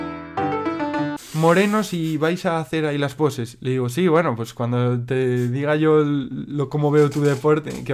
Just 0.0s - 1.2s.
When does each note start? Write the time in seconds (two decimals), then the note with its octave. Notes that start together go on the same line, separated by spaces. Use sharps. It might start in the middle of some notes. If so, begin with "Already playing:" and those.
Already playing: E2 D3 E4
0.37 G2 D3 G4
0.52 A4
0.65 E4
0.79 D4
0.94 D3 D4